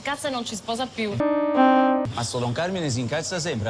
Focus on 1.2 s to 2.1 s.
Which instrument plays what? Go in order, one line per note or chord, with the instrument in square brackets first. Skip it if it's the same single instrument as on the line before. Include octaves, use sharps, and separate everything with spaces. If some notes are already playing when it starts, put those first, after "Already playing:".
Already playing: [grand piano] D4 D#4
[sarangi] C4